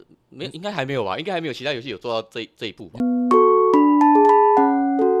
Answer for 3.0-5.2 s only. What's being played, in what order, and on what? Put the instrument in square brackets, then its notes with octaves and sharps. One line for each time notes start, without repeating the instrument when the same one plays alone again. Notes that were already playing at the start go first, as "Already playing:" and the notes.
Already playing: [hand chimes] B3
F#4 A4 C#6
D4 B5
A5
G#4
A5
B5
C#4 F#5
F#4 A4